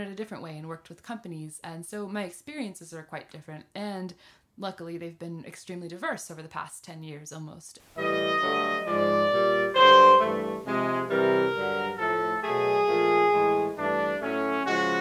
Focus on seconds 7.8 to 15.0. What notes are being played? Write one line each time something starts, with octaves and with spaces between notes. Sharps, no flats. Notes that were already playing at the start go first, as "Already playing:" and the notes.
A2 E3 G3 D#5
G2 D3 F#3 A3
G#2 F3 G#3 D5
A#2 G3
G2 D3 F#3 C5
G2 E3 A3
C3 F3 G#3
C3 E3 G3 A#4
G2 D3 F#3
A2 F3 A3 A4
B2 F#3 A3 G#4
A#2 F3 A3
A2 E3 G#3
G2 E3 A3 D4
A2 F#3 A3 C#4
C#3 F3 G#3 F#4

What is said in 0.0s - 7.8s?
it a different way and worked with companies and so my experiences are quite different and luckily they've been extremely diverse over the past 10 years almost.